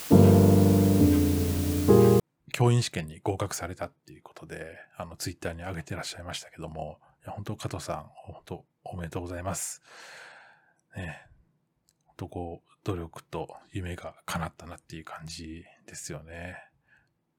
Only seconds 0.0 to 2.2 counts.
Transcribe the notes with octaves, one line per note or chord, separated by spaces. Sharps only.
G1 G2 F3 A#3 D4
G1 F2 D3 G#3
A#2 G3 A#3 F4 G#4